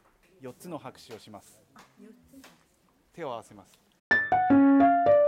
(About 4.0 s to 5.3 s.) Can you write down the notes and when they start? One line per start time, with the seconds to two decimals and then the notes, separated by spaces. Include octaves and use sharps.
4.11 A6
4.32 F#5
4.50 C#4
4.80 F5
5.06 D5